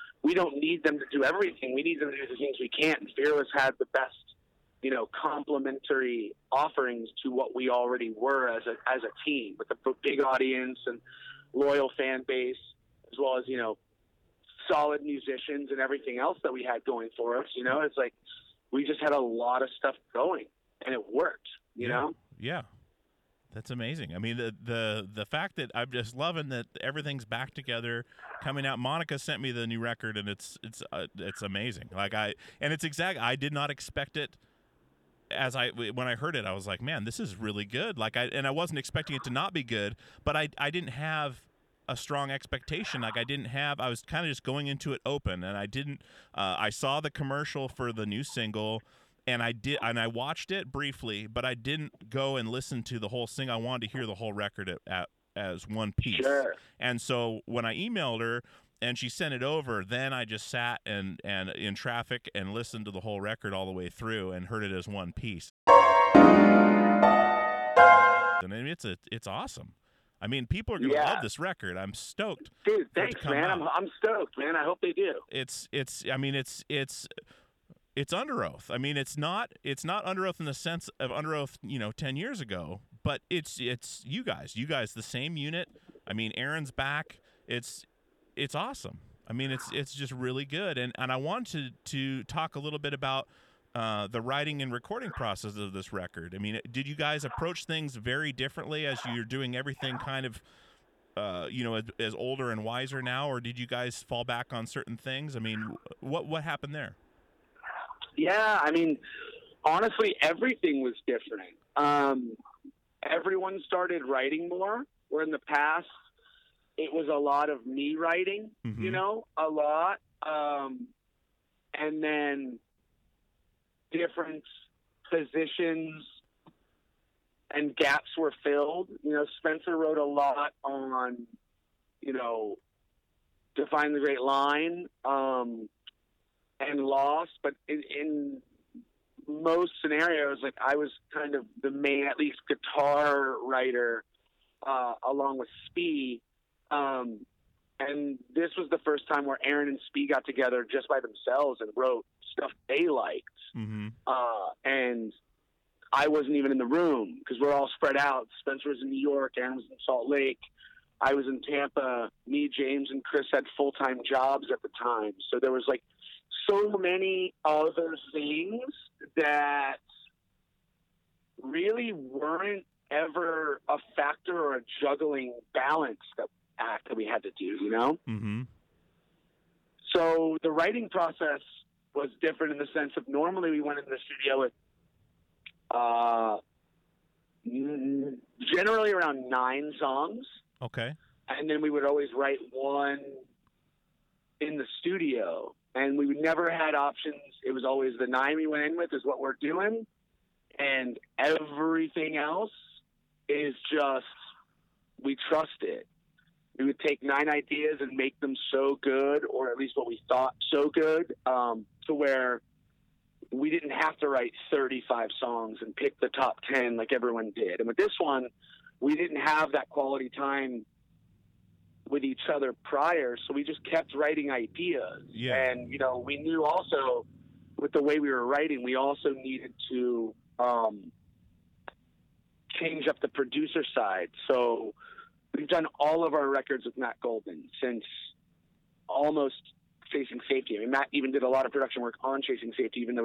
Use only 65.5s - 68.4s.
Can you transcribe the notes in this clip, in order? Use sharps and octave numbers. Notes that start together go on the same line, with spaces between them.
C5 C#5 E5 A#5
F#3 G#3 B3 D4 D#4 F4
D#5 F#5 A5
C5 F5 G#5 C6 F6 G6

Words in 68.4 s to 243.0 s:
And I mean, it's a it's awesome. I mean, people are gonna Yeah. love this record. I'm stoked. Dude, to thanks, man. out. I'm, I'm stoked, man. I hope they do. it's it's I mean it's it's it's Underoath. I mean it's not it's not Underoath in the sense of Underoath, you know, 10 years ago, but it's it's you guys, you guys, the same unit. I mean, Aaron's back. It's it's awesome. I mean, it's it's just really good. And and I wanted to talk a little bit about uh, the writing and recording process of this record. I mean, did you guys approach things very differently as you're doing everything kind of, uh, you know, as, as older and wiser now, or did you guys fall back on certain things? I mean, what what happened there? Yeah, I mean, honestly, everything was different. Um, everyone started writing more, where in the past it was a lot of me writing, Mhm. you know, a lot. Um, and then different positions and gaps were filled. You know, Spencer wrote a lot on, you know, Define the Great Line um, and Lost, but in, in most scenarios, like I was kind of the main, at least guitar writer, uh, along with Spee. Um, and this was the first time where Aaron and Spee got together just by themselves and wrote stuff they liked. Mm-hmm. Uh, and I wasn't even in the room because we're all spread out. Spencer was in New York, Aaron was in Salt Lake. I was in Tampa. Me, James, and Chris had full time jobs at the time. So there was like so many other things that really weren't ever a factor or a juggling balance that act that we had to do, you know? Mm-hmm. So the writing process was different in the sense of normally we went into the studio with uh, generally around nine songs, Okay. and then we would always write one in the studio. And we never had options. It was always the nine we went in with is what we're doing, and everything else is just we trust it. We would take nine ideas and make them so good, or at least what we thought so good, um, to where we didn't have to write 35 songs and pick the top 10 like everyone did. And with this one, we didn't have that quality time with each other prior, so we just kept writing ideas. Yeah. And, you know, we knew also with the way we were writing, we also needed to um, change up the producer side. So we've done all of our records with Matt Goldman since almost Chasing Safety. I mean, Matt even did a lot of production work on Chasing Safety, even though